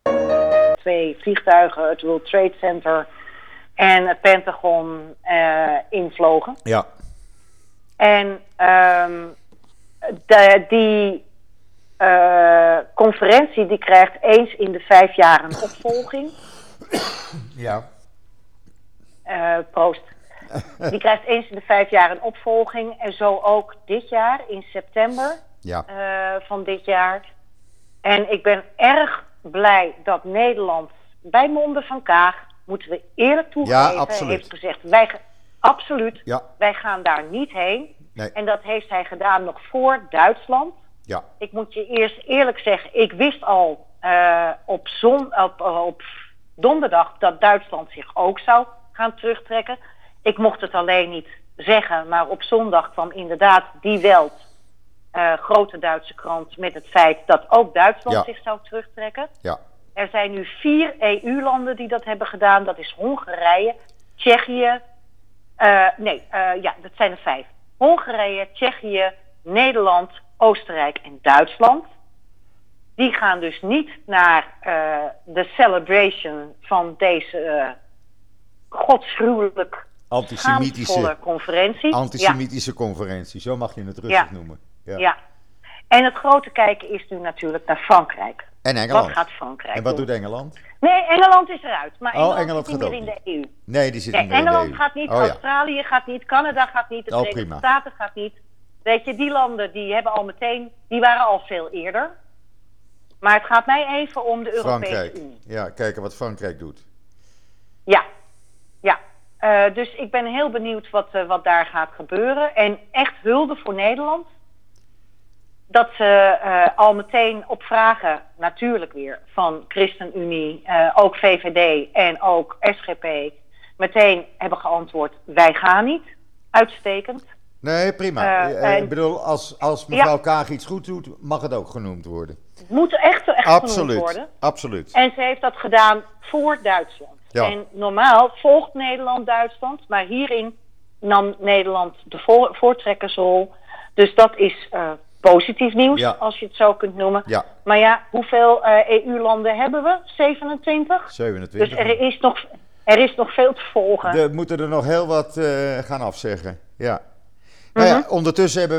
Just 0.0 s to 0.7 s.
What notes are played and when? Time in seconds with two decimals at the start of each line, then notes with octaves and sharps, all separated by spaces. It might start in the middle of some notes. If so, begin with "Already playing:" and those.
0.06 D#2 D#3 C#5
0.29 D#5
0.51 D#5